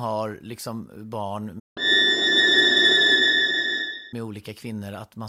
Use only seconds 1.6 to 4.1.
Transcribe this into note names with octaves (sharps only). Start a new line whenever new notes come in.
A6 A#6